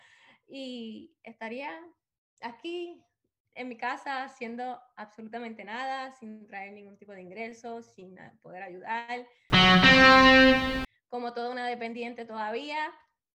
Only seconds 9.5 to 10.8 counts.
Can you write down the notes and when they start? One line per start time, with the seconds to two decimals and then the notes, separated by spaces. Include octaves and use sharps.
9.55 F#3
9.84 C4